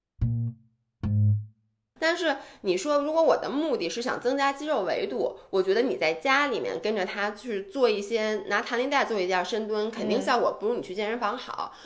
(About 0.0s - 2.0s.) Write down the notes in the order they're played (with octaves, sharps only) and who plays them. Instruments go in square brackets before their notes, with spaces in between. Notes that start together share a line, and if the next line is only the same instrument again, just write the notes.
[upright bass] A#2
G#2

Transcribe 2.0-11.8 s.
但是你说，如果我的目的是想增加肌肉维度，我觉得你在家里面跟着他去做一些拿弹力带做一下深蹲，肯定效果不如你去健身房好。